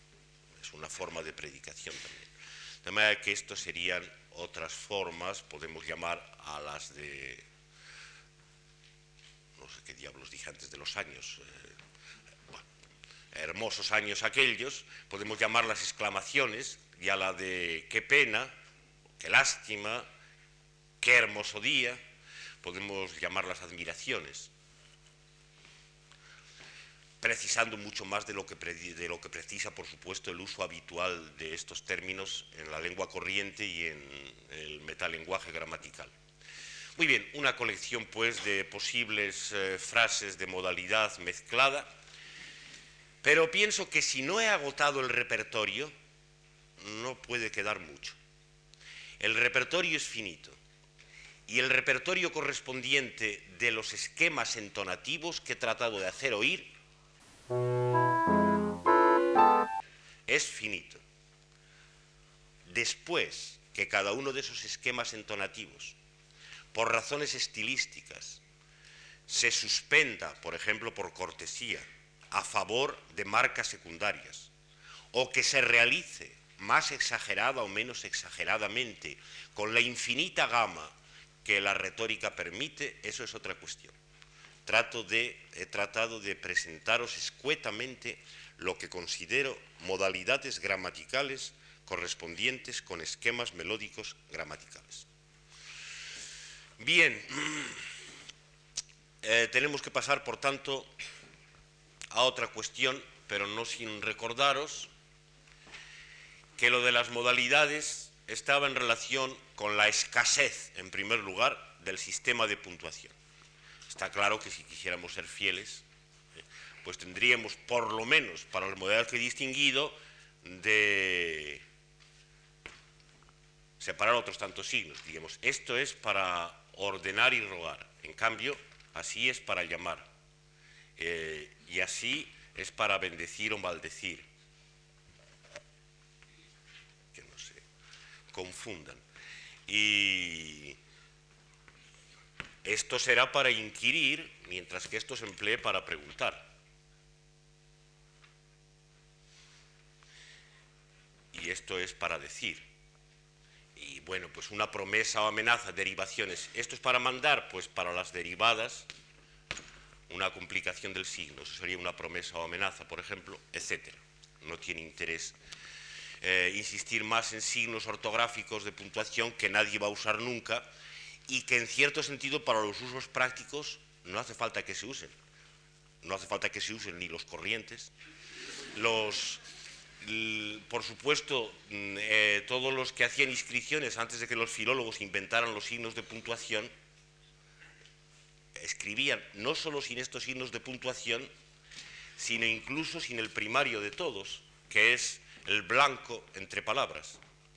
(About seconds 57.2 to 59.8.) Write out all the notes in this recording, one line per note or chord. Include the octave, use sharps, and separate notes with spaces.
B2
E4
F2 G#3
C#4 E4 F4 A4 B4 C6
G#3 B3 A4 G5 A5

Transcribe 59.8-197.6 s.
es finito. Después que cada uno de esos esquemas entonativos, por razones estilísticas, se suspenda, por ejemplo, por cortesía, a favor de marcas secundarias, o que se realice más exagerada o menos exageradamente, con la infinita gama que la retórica permite, eso es otra cuestión. He tratado de presentaros escuetamente lo que considero modalidades gramaticales correspondientes con esquemas melódicos gramaticales. Bien, eh, tenemos que pasar, por tanto, a otra cuestión, pero no sin recordaros que lo de las modalidades estaba en relación con la escasez, en primer lugar, del sistema de puntuación. Está claro que si quisiéramos ser fieles, pues tendríamos por lo menos para el modelo que he distinguido de separar otros tantos signos. Digamos, esto es para ordenar y rogar. En cambio, así es para llamar. Eh, y así es para bendecir o maldecir. Que no se confundan. Y esto será para inquirir, mientras que esto se emplee para preguntar. Y esto es para decir. Y bueno, pues una promesa o amenaza, derivaciones. Esto es para mandar, pues para las derivadas, una complicación del signo. Eso sería una promesa o amenaza, por ejemplo, etc. No tiene interés eh, insistir más en signos ortográficos de puntuación que nadie va a usar nunca y que en cierto sentido para los usos prácticos no hace falta que se usen. No hace falta que se usen ni los corrientes. Los, por supuesto, mm, eh, todos los que hacían inscripciones antes de que los filólogos inventaran los signos de puntuación, escribían no solo sin estos signos de puntuación, sino incluso sin el primario de todos, que es el blanco entre palabras,